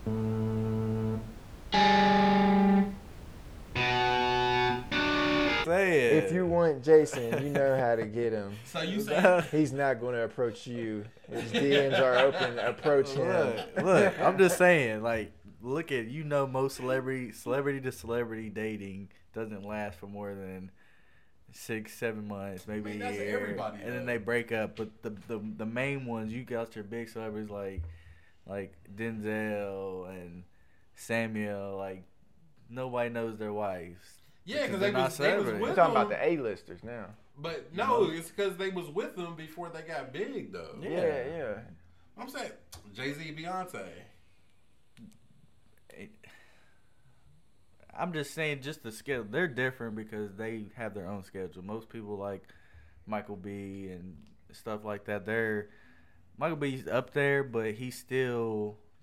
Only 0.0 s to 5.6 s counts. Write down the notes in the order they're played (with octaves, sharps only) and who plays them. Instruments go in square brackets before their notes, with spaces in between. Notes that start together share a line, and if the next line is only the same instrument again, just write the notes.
[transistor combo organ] A2
[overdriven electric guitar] G3 G#4
[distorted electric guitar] B2
F#3 D4
G#4 A#4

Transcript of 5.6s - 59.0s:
saying. if you want Jason, you know how to get him. so you say He's not going to approach you. His DMs are open. Approach him. look, look, I'm just saying. Like, look at you know most celebrity celebrity to celebrity dating doesn't last for more than six seven months, maybe mean, a year, everybody, and then they break up. But the the the main ones you got your big celebrities like like Denzel and Samuel. Like nobody knows their wives. yeah, because they're they not was, they was celebrities. with We're talking them, about the A-listers now. but no, it's because they was with them before they got big though. Yeah. Yeah, yeah. I'm saying Jay Z, Beyonce. I'm just saying, just the schedule. They're different because they have their own schedule. Most people like Michael B. and stuff like that. They're Michael B's up there, but he's still